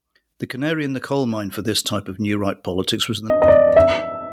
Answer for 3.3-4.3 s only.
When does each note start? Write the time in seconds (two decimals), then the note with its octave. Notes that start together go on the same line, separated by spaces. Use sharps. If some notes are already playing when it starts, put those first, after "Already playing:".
Already playing: D#5
3.42 D#5
3.48 D5
3.76 E5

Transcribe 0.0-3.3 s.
The canary in the coal mine for this type of new right politics was the